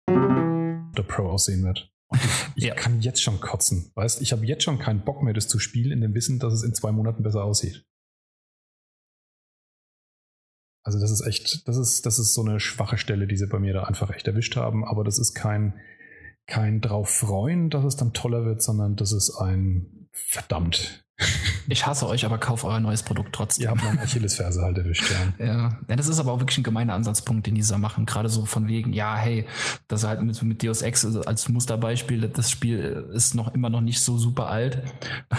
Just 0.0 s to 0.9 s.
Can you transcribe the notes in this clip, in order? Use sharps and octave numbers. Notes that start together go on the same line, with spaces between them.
F#3
C3
G3
C3
E3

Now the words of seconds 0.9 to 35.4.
der Pro aussehen wird. Und ich, ich ja. kann jetzt schon kotzen. Weißt, ich habe jetzt schon keinen Bock mehr, das zu spielen, in dem Wissen, dass es in zwei Monaten besser aussieht. Also das ist echt, das ist, das ist so eine schwache Stelle, die sie bei mir da einfach echt erwischt haben. Aber das ist kein, kein drauf freuen, dass es dann toller wird, sondern das ist ein verdammt. Ich hasse euch, aber kauf euer neues Produkt trotzdem. Ihr habt meine Achillesferse halt erwischt, ja. ja. Ja, das ist aber auch wirklich ein gemeiner Ansatzpunkt, den dieser machen. Gerade so von wegen, ja, hey, das halt mit, mit Deus Ex als Musterbeispiel, das Spiel ist noch immer noch nicht so super alt.